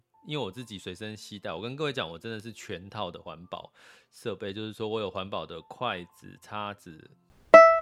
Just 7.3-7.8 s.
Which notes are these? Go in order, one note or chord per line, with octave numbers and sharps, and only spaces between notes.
E5